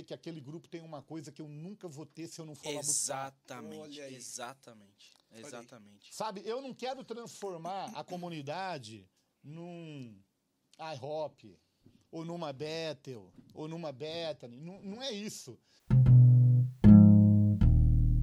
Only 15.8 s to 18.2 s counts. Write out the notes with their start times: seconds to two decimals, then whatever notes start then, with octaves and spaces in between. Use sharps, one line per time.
15.90 C3
16.06 B2 D3
16.84 G#2 F3
17.61 D#1 C4